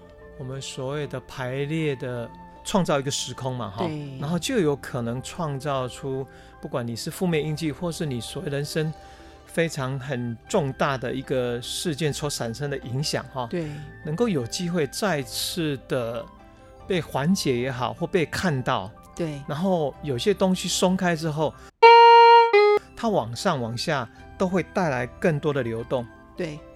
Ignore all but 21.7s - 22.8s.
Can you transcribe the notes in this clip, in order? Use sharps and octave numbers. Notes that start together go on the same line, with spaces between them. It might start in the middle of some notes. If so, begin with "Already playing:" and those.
A#4
G#4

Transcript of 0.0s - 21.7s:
我们所谓的排列的创造一个时空嘛，哈，然后就有可能创造出，不管你是负面印记，或是你所谓人生非常很重大的一个事件所产生的影响，哈，对，能够有机会再次的被缓解也好，或被看到，对，然后有些东西松开之后，